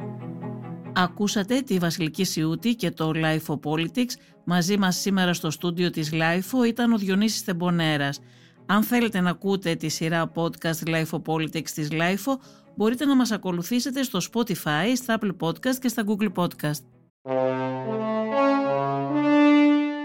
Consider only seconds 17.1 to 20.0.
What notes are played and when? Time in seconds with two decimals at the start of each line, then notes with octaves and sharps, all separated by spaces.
17.26 C3
17.85 A3
18.32 C#4
18.65 C#3
19.10 D4